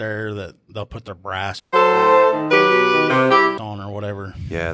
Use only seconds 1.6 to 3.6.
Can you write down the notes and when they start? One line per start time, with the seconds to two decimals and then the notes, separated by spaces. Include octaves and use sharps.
1.73 F#3 A4 C5
1.93 A2
2.12 A3
2.32 D#3
2.51 F#3 G4 B4
2.71 B2
2.92 D#3
3.10 C3
3.30 G3 E4 G4